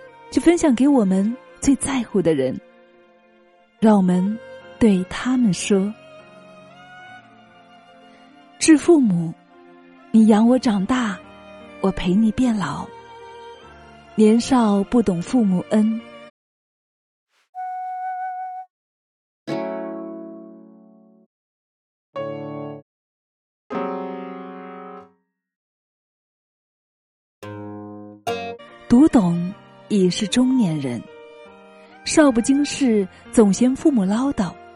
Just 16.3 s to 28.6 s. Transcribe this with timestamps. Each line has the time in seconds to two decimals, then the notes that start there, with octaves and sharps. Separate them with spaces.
17.55 F#5
19.47 F#3 A3 C#4 E4
22.16 A2 D3 C#5
23.70 F#3 G3 C4 G#4
27.43 G#2
28.27 F#2 A#3 F5